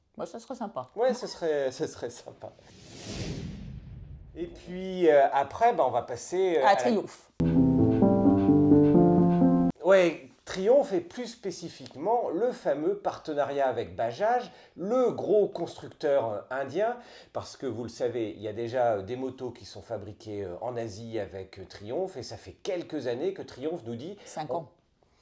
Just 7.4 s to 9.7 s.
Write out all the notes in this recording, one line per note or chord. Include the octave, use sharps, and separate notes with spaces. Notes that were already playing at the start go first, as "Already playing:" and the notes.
Already playing: E2 C3
C3
A2
G3
G2
D3
D3
F3
F3
C4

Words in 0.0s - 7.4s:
Moi, ça serait sympa. Ouais, ce serait, ce serait sympa. Et puis euh, après, bah, on va passer euh, à, Triomphe.